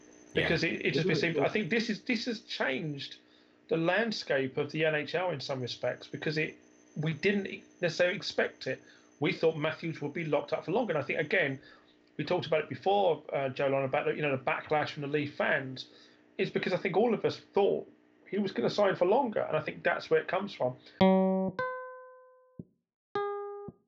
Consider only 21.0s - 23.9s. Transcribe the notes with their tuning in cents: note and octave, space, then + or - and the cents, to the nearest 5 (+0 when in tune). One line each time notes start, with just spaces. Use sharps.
F#3 +40
C5 -45
G#4 -40